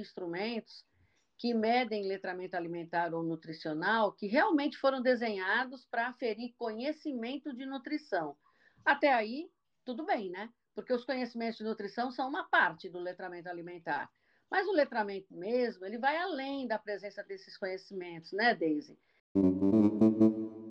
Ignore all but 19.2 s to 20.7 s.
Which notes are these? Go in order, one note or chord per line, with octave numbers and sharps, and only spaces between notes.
G2
F#2
G2
A2
G#2
A2
A2